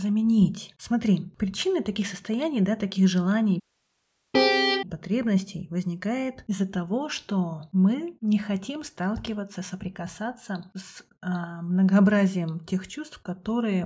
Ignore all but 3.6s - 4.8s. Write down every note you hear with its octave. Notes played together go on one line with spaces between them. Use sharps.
C4 G4 G#4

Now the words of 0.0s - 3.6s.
заменить? Смотри, причины таких состояний, да, таких желаний,